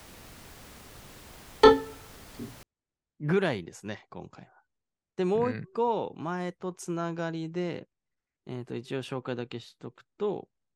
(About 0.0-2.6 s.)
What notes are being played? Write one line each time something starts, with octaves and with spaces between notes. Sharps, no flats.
A4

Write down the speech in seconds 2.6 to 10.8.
ぐらいですね、今回は。で、もう一個、前とつながりで、えっ、と、一応紹介だけしとくと、